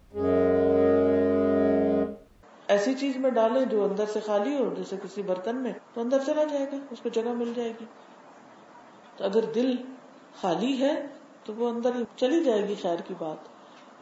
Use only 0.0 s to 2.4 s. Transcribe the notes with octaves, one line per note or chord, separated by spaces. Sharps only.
F#2 G#3